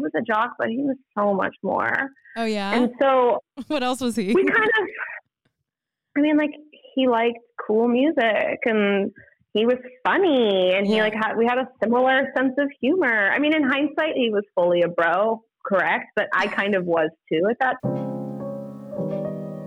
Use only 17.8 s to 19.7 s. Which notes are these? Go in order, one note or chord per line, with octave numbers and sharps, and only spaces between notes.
C#3 F3 G#3 C4 D5
C#5
D5
D#3 G3 B3 C#5
D5
D#5